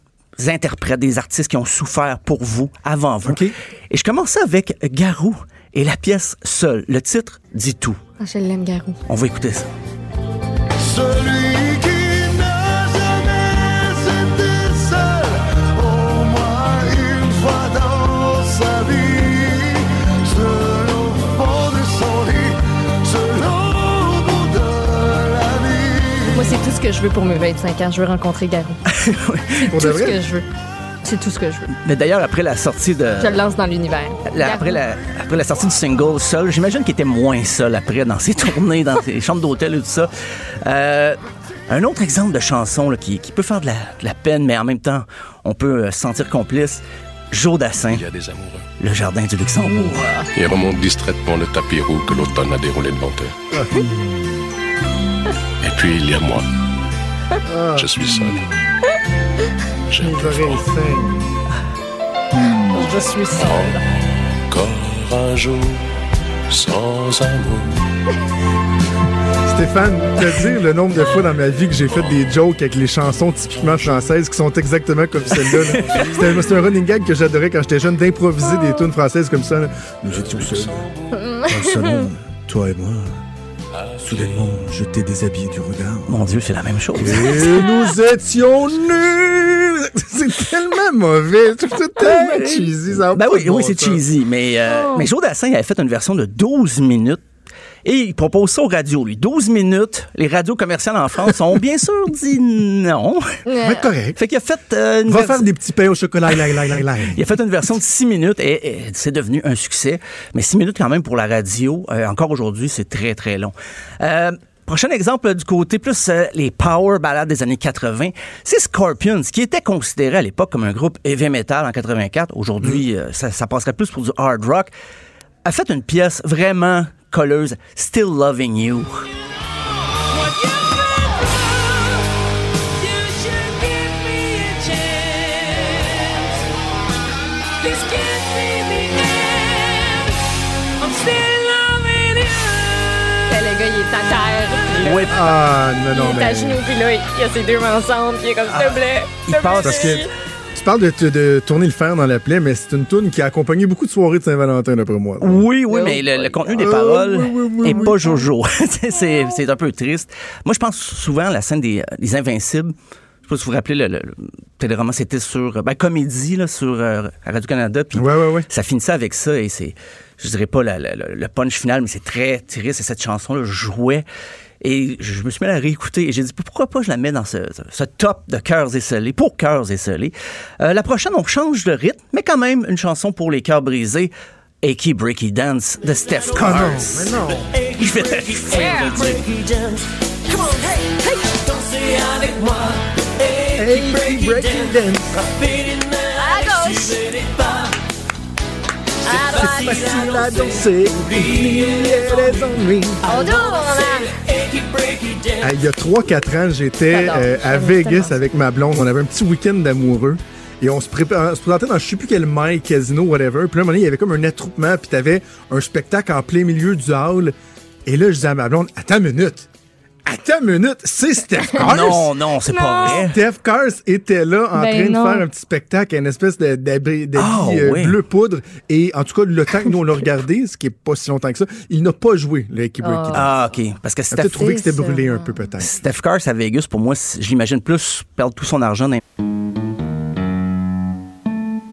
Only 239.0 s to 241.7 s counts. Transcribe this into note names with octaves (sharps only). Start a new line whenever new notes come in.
G#2
A2
D#2
F#2
A3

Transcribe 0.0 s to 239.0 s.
interprètes, des artistes qui ont souffert pour vous, avant vous. Et je commençais avec Garou et la pièce Seul. Le titre dit tout. Ah, je l'aime, Garou. On va écouter ça. Celui ce que je veux pour mes 25 ans. Je veux rencontrer Garou. C'est Pour tout ce que je veux. C'est tout ce que je veux. Mais d'ailleurs, après la sortie de... Je le lance dans l'univers. La- après, la, après la sortie du single Seul, j'imagine qu'il était moins seul après dans ses tournées, dans ses chambres d'hôtel et tout ça. Euh, un autre exemple de chanson là, qui, qui peut faire de la, de la peine, mais en même temps, on peut euh, se sentir complice. Joe Dassin, Il y a des amoureux. Le Jardin du Luxembourg. Ils remontent distraitement le tapis roux que l'automne a déroulé devant eux. Et puis il y a moi. Je suis seul. J'ai Les oreilles saignent. Je suis seule. encore un jour sans amour. Stéphane, te dire le nombre de fois dans ma vie que j'ai fait des jokes avec les chansons typiquement françaises qui sont exactement comme celle-là. là. C'était c'était un running gag que j'adorais quand j'étais jeune d'improviser des tunes françaises comme ça. là. Nous étions seuls dans le salon, toi et moi. Soudainement, je t'ai déshabillé du regard. Mon Dieu, c'est la même chose. Et nous étions nus! C'est tellement mauvais. Ça tellement cheesy. Ça Ben oui, de bon oui, c'est cheesy. Mais, euh, mais Joe Dassin avait fait une version de 12 minutes. Et il propose ça aux radios, lui. 12 minutes. Les radios commerciales en France ont bien sûr dit non. Va être correct. Fait qu'il a fait euh, une Va faire des petits pains au chocolat. Lai, lai, lai. Il a fait une version de 6 minutes et, et c'est devenu un succès. Mais 6 minutes quand même pour la radio, euh, encore aujourd'hui, c'est très, très long. Euh, Prochain exemple du côté plus euh, les power ballads des années 80, c'est Scorpions, qui était considéré à l'époque comme un groupe heavy metal en 84. Aujourd'hui, euh, ça, ça passerait plus pour du hard rock. A fait une pièce vraiment colleuse, Still Loving You. Le gars, il est à terre. puis là, Ouais. Ah, non, non, Il est à mais- genoux, puis là, il y a ses deux mains ensemble, puis il est comme, s'il te plaît. s'il te plaît, Parce que. Tu parles de, de tourner le fer dans la plaie, mais c'est une tune qui a accompagné beaucoup de soirées de Saint-Valentin, d'après moi. Oui, oui, mais le, le contenu des Ah, paroles oui, oui, oui, est oui. pas jojo. C'est- c'est c'est un peu triste. Moi, je pense souvent à la scène des, des Invincibles. Je sais pas si vous vous rappelez, le, le, le téléroman, c'était sur ben, Comédie là, sur euh, Radio-Canada. Puis Ouais, ouais, ouais. ça finissait avec ça et c'est, je dirais pas la- la- la- le punch final, mais c'est très triste. Et cette chanson-là jouait. Et je me suis mis à la réécouter et j'ai dit pourquoi pas je la mets dans ce, top de cœurs esselés, pour cœurs esselés. Euh, la prochaine, on change de rythme, mais quand même une chanson pour les cœurs brisés. Aki Breaky Dance de Steph Ah non, Cars. mais non. Je vais te faire le dire. Hey, breaking dance. C'est facile à danser. Oublier les ennuis. On tourne, Ah, Il y a 3-4 ans, j'étais euh, à Vegas avec ma blonde. On avait un petit week-end d'amoureux. Et on se, prépa- on se présentait dans je sais plus quel mail, casino, whatever. Puis là, à un moment donné, il y avait comme un attroupement. Puis t'avais un spectacle en plein milieu du hall. Et là, je disais à ma blonde, attends une minute. Attends une minute, c'est Steph Cars? Non, non, c'est pas vrai. Steph Cars était là en Ben train de faire un petit spectacle, une espèce de- d'habit Ah, euh, oui. bleu poudre. Et en tout cas, le temps que nous on l'a regardé, ce qui est pas si longtemps que ça, il n'a pas joué le Aki Breaky Dance. Ah, OK. Parce que Steph, trouvé que c'était brûlé un peu, peut-être. Steph Cars à Vegas, pour moi, je l'imagine plus perdre tout son argent dans les